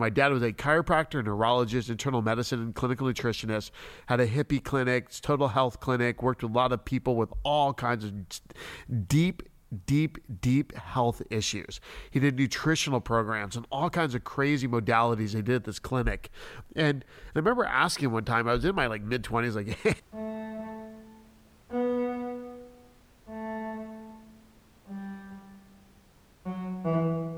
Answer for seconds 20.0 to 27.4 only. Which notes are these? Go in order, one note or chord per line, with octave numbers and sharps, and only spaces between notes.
A3
B3
A3
G3
F#3
E3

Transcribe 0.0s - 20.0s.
My dad was a chiropractor, neurologist, internal medicine, and clinical nutritionist. Had a hippie clinic, total health clinic. Worked with a lot of people with all kinds of deep deep, deep health issues. He did nutritional programs and all kinds of crazy modalities they did at this clinic. And I remember asking one time, I was in my like mid 20s, like.